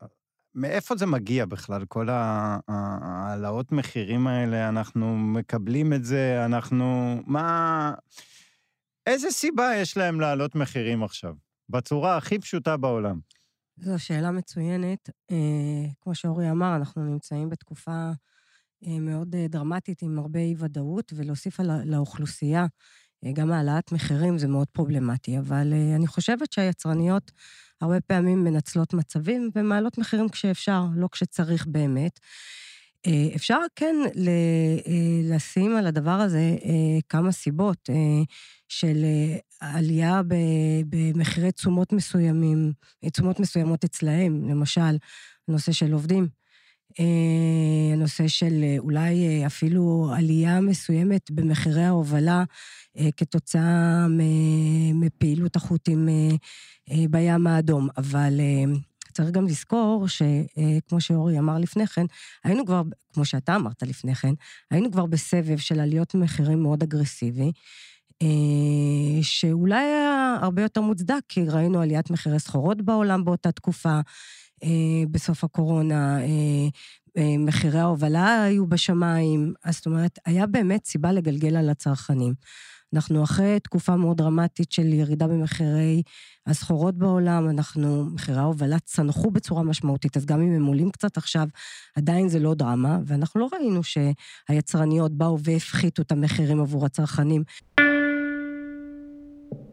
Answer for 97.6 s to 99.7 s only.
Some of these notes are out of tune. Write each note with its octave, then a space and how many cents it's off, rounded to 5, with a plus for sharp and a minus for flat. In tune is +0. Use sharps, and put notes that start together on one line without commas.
D4 -25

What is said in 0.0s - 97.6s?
מאיפה זה מגיע בכלל, כל ההעלאות מחירים האלה? אנחנו מקבלים את זה, אנחנו... מה... איזה סיבה יש להם להעלות מחירים עכשיו? בצורה הכי פשוטה בעולם. זו שאלה מצוינת. אה, כמו שאורי אמר, אנחנו נמצאים בתקופה אה, מאוד אה, דרמטית עם הרבה אי-ודאות, ולהוסיף על לאוכלוסייה גם העלאת מחירים זה מאוד פרובלמטי. אבל אני חושבת שהיצרניות הרבה פעמים מנצלות מצבים ומעלות מחירים כשאפשר, לא כשצריך באמת. אה, אפשר כן אה, לשים על הדבר הזה אה, כמה סיבות של עלייה במחירי תשומות מסוימים, תשומות מסוימות אצלהם, למשל, נושא של עובדים. הנושא של אולי אפילו עלייה מסוימת במחירי ההובלה כתוצאה מפעילות החוטים בים האדום, אבל צריך גם לזכור שכמו שאורי אמר לפני כן, היינו כבר, כמו שאתה אמרת לפני כן, היינו כבר בסבב של עליות מחירים מאוד אגרסיבי, אה, שאולי היה הרבה יותר מוצדק, כי ראינו עליית מחירי סחורות בעולם באותה תקופה, אה, בסוף הקורונה, אה, מחירי ההובלה היו בשמיים, אז זאת אומרת, היה באמת סיבה לגלגל על הצרכנים. אנחנו אחרי תקופה מאוד דרמטית של ירידה במחירי הסחורות בעולם, אנחנו, מחירי ההובלה צנחו בצורה משמעותית, אז גם אם הם עולים קצת עכשיו, עדיין זה לא דרמה, ואנחנו לא ראינו שהיצרניות באו והפחיתו את המחירים עבור הצרכנים